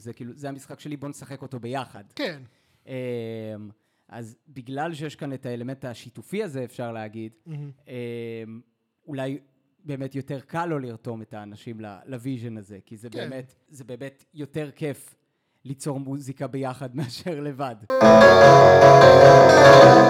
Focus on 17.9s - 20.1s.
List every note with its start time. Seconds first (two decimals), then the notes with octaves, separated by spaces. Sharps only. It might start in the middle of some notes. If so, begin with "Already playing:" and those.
Already playing: C4
18.01 A2 E3
18.21 F#2 C#4
18.41 C#3 E3
18.61 F#2
18.81 C#3 E3
19.01 F#2 C4
19.21 C#3 E3
19.41 F#2
19.49 D#4
19.57 D4
19.61 C#3 E3 C#4
19.73 C4
19.81 C2 B3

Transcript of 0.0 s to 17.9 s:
זה כאילו, זה המשחק שלי, בואו נשחק אותו ביחד. כן, אמ, אז בגלל שיש כאן את האלמנט השיתופי הזה, אפשר להגיד, אמ, אולי באמת יותר קל לו לרתום את האנשים ל vision הזה, כי זה כן. באמת, זה באמת יותר כיף ליצור מוזיקה ביחד מאשר לבד.